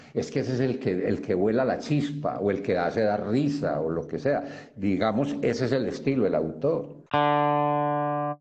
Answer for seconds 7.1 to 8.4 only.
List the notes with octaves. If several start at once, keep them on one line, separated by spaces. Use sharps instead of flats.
D3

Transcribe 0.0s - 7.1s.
Es que ese es el que, el que vuela la chispa o el que hace dar risa o lo que sea. Digamos, ese es el estilo del autor.